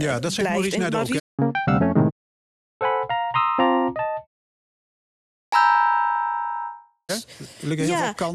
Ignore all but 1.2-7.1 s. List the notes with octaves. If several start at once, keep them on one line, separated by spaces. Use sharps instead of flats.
C#3 A#3
G5
D2 C3 G3 F5 F#5 E6
F2 A3 C#4
A2 C3 D#3 G#3
A4 C5 F#5 G#5 B5
F5 A#5
A#5 C6 D#6 E6
C4 F4 A5 A#5 D6
D#5 A5
G#5 A#5 B5 E6 G6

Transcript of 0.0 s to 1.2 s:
Ja, dat zegt Maurice net ook, hè?